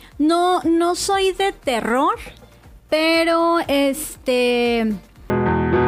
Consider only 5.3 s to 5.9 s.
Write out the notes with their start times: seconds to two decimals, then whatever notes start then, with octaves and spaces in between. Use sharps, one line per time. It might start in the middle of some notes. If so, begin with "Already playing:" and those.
Already playing: E2 B2 G#3
5.46 E2
5.73 B2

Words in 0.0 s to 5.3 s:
No, no soy de terror, pero este